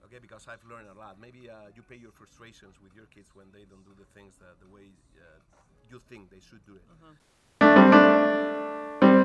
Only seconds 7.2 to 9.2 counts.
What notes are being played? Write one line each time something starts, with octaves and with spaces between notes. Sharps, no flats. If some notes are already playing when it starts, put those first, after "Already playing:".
A3 D4
G3 C4
A3 D4
G3 C4